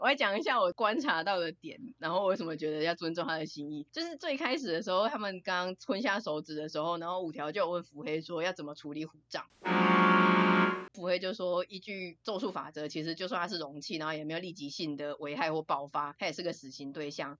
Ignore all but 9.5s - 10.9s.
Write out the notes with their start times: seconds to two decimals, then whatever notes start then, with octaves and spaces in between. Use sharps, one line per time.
9.64 F3 F#3 G#3 A#3 C#4 D4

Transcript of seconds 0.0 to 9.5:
我来讲一下我。观察到的点，然后为什么觉得要尊重他的心意？就是最开始的时候，他们刚吞下手指的时候，然后五条就有问伏黑说要怎么处理虎杖。